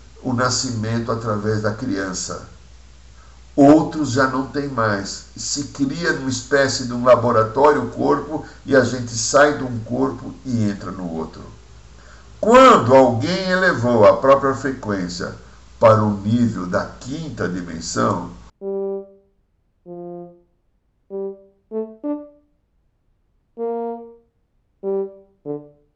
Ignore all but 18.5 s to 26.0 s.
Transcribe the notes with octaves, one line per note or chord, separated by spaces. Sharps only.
G3
F3
G3
A3
D4
A#3
G3
D3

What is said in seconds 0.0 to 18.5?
o nascimento através da criança. Outros já não tem mais. Se cria uma espécie de um laboratório o corpo e a gente sai de um corpo e entra no outro. Quando alguém elevou a própria frequência para o nível da quinta dimensão,